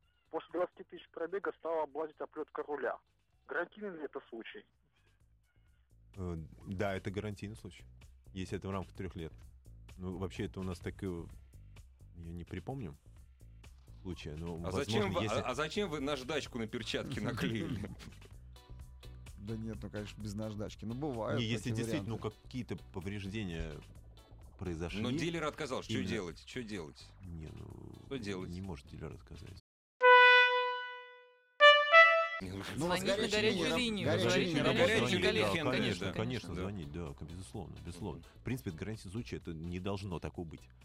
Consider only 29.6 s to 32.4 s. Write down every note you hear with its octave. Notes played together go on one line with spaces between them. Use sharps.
B4
D5
E5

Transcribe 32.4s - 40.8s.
Не, ну, Ну, Звонить на горячая горячую линию. на горячую линию, да, конечно, конечно, да. Да. звонить, да, безусловно, безусловно. В принципе, это гарантия случая, это не должно такого быть.